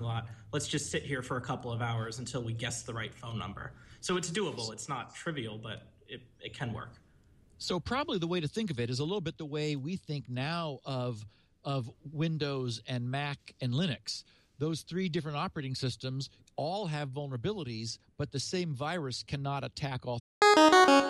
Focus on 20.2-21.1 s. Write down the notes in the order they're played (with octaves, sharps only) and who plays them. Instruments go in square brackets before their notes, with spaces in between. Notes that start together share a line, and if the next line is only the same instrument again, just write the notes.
[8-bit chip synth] G#4
D#4
F#4
C#4